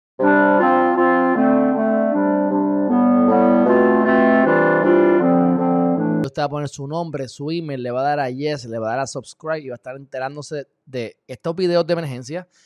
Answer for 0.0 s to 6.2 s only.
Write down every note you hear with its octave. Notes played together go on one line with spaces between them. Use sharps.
C3 G3 D4
F3 C4 F4
F3 C4 F4
D3 A3 C4
D3 A3 C4
C3 G3 D4
C3 G3 D4
A2 G3 B3
A2 G3 B3
B2 A3 C4 F4
B2 A3 C4 F4
C3 E3 G3 D4 F4
C3 E3 G3 D4 F4
D3 F3 C4
D3 F3 C4
A2 E3 A3 D4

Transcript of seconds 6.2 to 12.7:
usted va a poner su nombre, su email, le va a dar a yes, le va a dar a subscribe y va a estar enterándose de estos videos de emergencia,